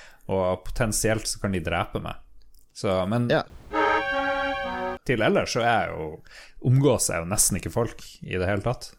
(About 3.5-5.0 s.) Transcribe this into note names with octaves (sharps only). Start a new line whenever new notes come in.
D#4 G#4 A4 C#5 G5
C#4
F#3 B3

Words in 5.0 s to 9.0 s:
til ellers så er jeg jo omgås jeg jo nesten ikke folk i det hele tatt.